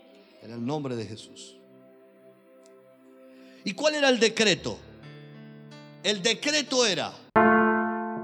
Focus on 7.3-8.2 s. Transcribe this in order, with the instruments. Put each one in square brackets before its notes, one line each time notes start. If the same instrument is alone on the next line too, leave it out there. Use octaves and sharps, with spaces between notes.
[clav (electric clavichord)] A3 F4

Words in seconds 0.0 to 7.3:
En el nombre de Jesús. ¿Y cuál era el decreto? El decreto era